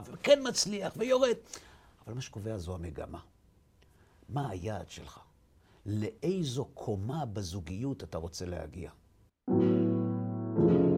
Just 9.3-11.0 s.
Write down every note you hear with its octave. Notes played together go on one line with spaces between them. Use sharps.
A2 F#3 B3
F1 F2 C#3 F3 A3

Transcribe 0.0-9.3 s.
וכן מצליח, ויורד. אבל מה שקובע זו המגמה. מה היעד שלך? לאיזו קומה בזוגיות אתה רוצה להגיע?